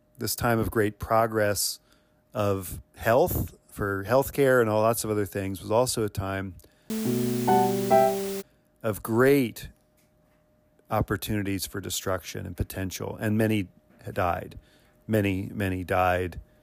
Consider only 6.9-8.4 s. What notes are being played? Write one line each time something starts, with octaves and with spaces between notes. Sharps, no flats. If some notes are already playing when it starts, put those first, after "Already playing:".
Already playing: A3
B2
G3 F#5 A5
G3 E5 G5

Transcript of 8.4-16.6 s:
of great opportunities for destruction and potential. And many had died. Many, many died